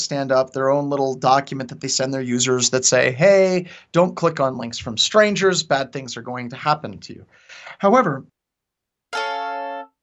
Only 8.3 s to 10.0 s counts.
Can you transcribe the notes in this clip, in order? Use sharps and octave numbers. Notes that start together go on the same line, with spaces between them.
C#4 A4 F5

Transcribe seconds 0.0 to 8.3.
stand up their own little document that they send their users that say, hey, don't click on links from strangers, bad things are going to happen to you. However,